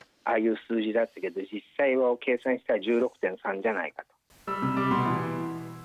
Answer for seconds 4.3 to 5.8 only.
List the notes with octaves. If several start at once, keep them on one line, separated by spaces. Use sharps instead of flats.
G3 E6
C3 E6
G3 D6
B2 C6
E3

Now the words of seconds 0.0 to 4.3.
ああいう数字だったけど、実際は計算したら16.3じゃないかと。